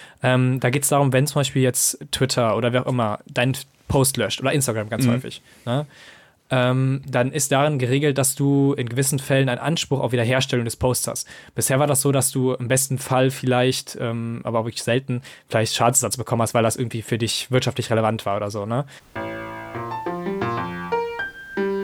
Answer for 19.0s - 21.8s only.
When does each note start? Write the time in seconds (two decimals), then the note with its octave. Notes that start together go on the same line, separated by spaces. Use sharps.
19.16 A1
19.74 A#2
19.91 A5
20.06 F3
20.26 G3
20.41 A#2
20.57 F2
20.92 A#4
21.19 G6
21.57 G3